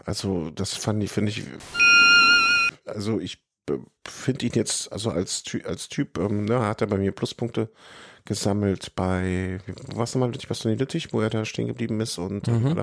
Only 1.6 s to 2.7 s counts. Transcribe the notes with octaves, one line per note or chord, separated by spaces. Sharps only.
F6 D#7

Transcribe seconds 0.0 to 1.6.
Also, das fand ich, finde ich,